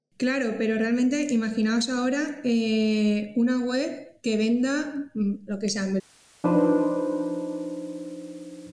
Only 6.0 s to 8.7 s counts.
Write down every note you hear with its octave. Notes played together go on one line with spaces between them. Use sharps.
F3 D4 D#4 B4 C5